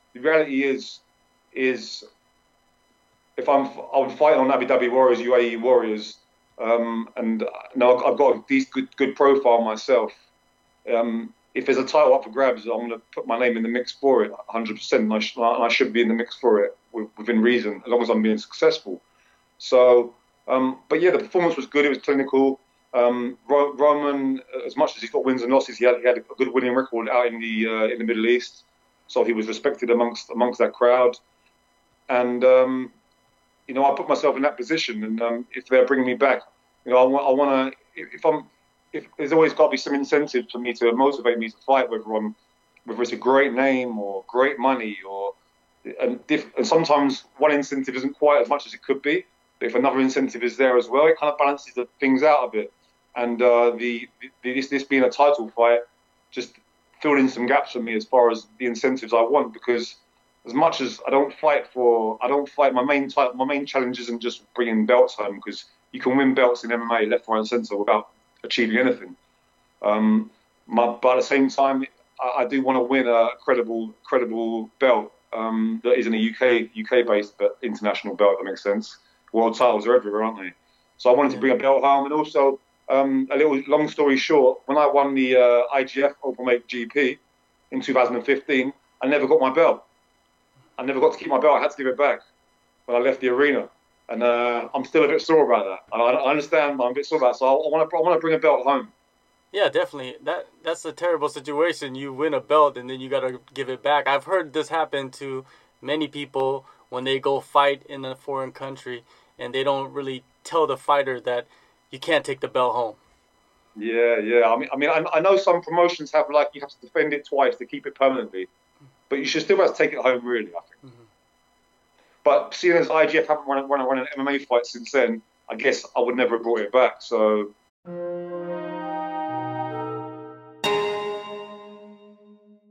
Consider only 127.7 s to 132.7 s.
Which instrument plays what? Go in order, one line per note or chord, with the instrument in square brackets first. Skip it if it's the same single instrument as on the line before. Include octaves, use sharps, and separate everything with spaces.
[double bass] F3 [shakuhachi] C5
[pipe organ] D#4
[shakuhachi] G5
[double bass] B2
[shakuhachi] A4
[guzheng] G#3 A#5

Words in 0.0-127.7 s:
the reality is, is if I'm I would fight on Abu Dhabi Warriors, UAE Warriors, um, and uh, now I've got a decent, good good profile myself. Um, if there's a title up for grabs, I'm going to put my name in the mix for it 100%, and I, sh- I should be in the mix for it within reason, as long as I'm being successful. So, um, but yeah, the performance was good. It was clinical. Um, Roman, as much as he's got wins and losses, he had, he had a good winning record out in the uh, in the Middle East, so he was respected amongst amongst that crowd. And um, you know, I put myself in that position, and um, if they're bringing me back, you know, I, I want to. If, if I'm, if there's always got to be some incentive for me to motivate me to fight, whether I'm, whether it's a great name or great money, or and, diff, and sometimes one incentive isn't quite as much as it could be. But if another incentive is there as well, it kind of balances the things out a bit. And uh, the, the this this being a title fight just filled in some gaps for me as far as the incentives I want because as much as I don't fight for, I don't fight. My main type, my main challenge isn't just bringing belts home because you can win belts in MMA left, right, and centre without achieving anything. Um, my, but at the same time, I, I do want to win a credible, credible belt um, that isn't a UK UK based but international belt. That makes sense. World titles are everywhere, aren't they? So I wanted to bring a belt home, and also um, a little long story short, when I won the uh, IGF Openweight GP in 2015, I never got my belt. I never got to keep my belt. I had to give it back when I left the arena, and uh, I'm still a bit sore about that. I, I understand, I'm a bit sore about it. So I want to, I bring a belt home. Yeah, definitely. That that's a terrible situation. You win a belt and then you gotta give it back. I've heard this happen to many people when they go fight in a foreign country and they don't really tell the fighter that you can't take the belt home. Yeah, yeah. I mean, I mean, I, I know some promotions have like you have to defend it twice to keep it permanently, but you should still have to take it home, really. I think. Mm-hmm. But seeing as IGF haven't run, run, run an MMA fight since then, I guess I would never have brought it back. So,